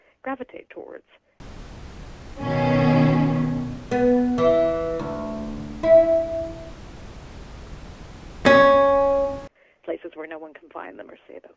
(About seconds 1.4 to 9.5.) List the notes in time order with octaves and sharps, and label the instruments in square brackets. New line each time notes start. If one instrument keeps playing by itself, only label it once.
[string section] B2 D#3 C#4
[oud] B3
E3
D2
E4
[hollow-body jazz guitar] C#4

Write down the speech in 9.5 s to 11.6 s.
places where no one can find them or see them.